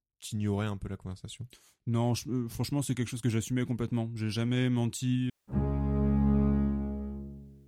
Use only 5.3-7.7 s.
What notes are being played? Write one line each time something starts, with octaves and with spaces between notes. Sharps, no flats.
C#2 G#3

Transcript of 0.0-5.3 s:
t'ignorais un peu la conversation? Non, je- euh, franchement, c'est quelque chose que j'assumais complètement. J'ai jamais menti.